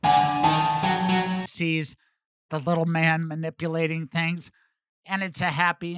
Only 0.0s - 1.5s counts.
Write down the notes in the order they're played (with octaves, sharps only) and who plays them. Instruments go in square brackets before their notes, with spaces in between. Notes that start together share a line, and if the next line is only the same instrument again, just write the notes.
[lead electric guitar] D3 [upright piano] F#5 G#5
[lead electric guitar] D#3 [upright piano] G5 A5
[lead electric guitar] F#3 [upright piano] G5 A5
[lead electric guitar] F#3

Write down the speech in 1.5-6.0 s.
sees the little man manipulating things, and it's a happy